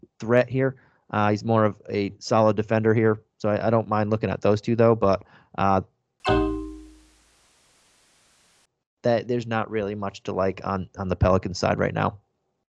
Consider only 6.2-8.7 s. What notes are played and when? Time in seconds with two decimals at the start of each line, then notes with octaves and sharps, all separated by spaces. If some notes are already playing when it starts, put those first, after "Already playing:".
6.25 A1 D#4 G4 F#5 C6 E7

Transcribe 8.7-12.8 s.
that there's not really much to like on on the Pelican side right now.